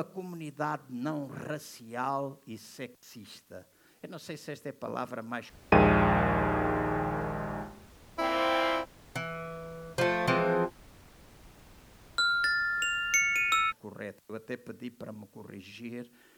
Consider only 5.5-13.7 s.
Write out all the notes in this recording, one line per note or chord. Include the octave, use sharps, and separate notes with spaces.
A#1 D#2 D#3 G#3 D#7
A#2 C4 E4
E3
F3 A3
E3 F3 G#3 C4
F6
A6
F7
C#7
D#7
E6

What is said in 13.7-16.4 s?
correta, eu até pedi para me corrigir,